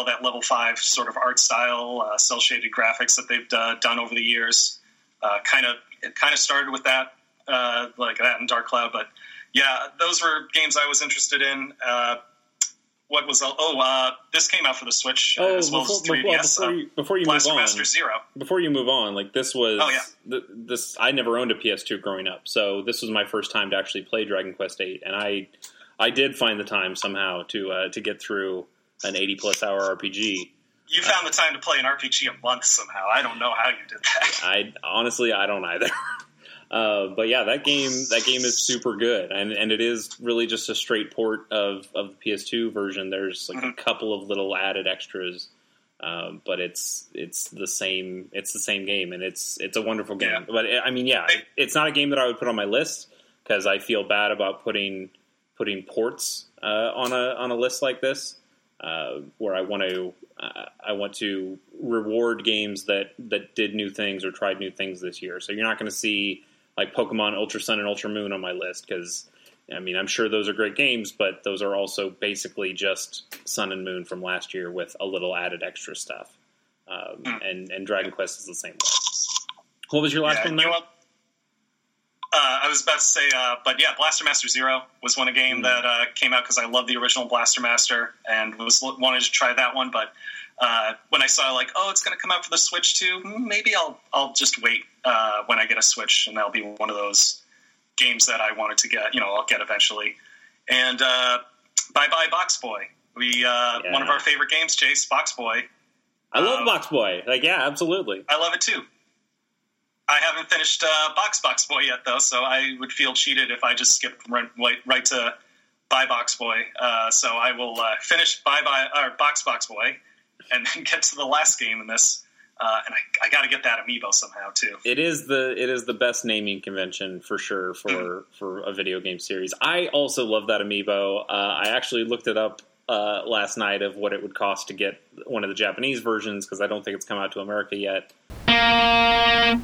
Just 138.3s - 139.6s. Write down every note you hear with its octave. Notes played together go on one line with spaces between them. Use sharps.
A#3